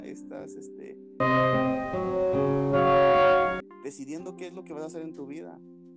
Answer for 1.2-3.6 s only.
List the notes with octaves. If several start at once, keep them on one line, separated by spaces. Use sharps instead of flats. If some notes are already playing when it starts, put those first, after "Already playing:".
Already playing: C3 C5 D#5
C4
F#3
C#3
F#3 C#5 F5
D#4